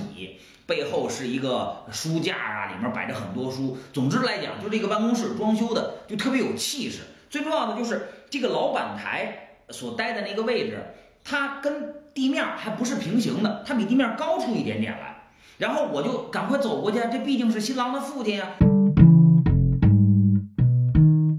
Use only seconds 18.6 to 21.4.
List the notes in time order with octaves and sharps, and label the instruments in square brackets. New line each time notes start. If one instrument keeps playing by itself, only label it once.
[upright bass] D3 G3
C#3 E3
F1 F2
G#2 G3
B2
D#3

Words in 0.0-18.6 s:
椅，背后是一个书架啊，里面摆着很多书。总之来讲，就这个办公室装修的就特别有气势。最重要的就是这个老板台所待的那个位置，它跟地面还不是平行的，它比地面高出一点点来。然后我就赶快走过去，这毕竟是新郎的父亲啊！